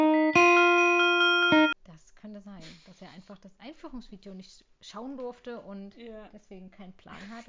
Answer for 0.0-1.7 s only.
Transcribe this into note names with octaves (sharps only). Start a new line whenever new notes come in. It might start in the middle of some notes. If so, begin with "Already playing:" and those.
Already playing: D#4
B6
F4 D#7
F6
D#7
F6
F6
F6
D#4